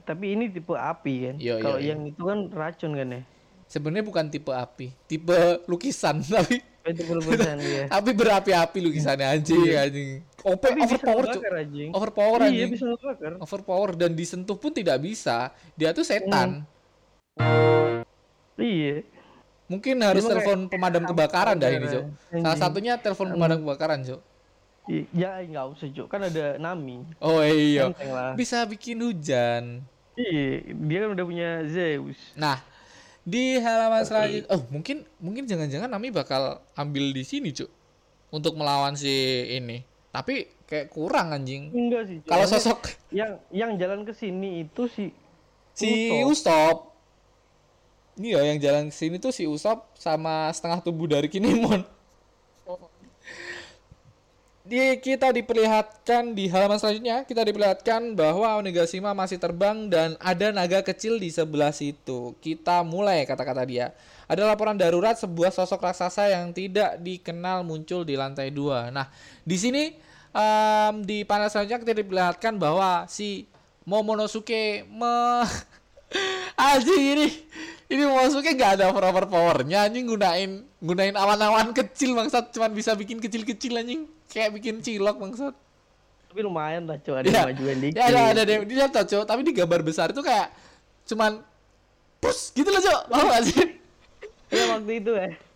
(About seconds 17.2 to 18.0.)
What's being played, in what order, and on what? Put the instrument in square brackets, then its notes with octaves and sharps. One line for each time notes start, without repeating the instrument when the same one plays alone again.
[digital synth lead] A#2 [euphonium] D#3 [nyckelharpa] A#4 F5